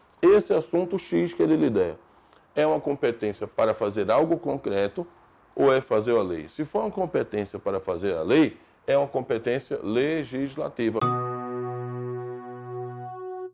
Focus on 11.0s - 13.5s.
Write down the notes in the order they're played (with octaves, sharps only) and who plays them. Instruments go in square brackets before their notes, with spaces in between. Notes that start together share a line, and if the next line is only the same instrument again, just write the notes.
[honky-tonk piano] B2 [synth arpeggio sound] F#4 [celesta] D#6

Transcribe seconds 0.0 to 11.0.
esse assunto X que ele lhe der é uma competência para fazer algo concreto ou é fazer a lei? Se for uma competência para fazer a lei, é uma competência legislativa.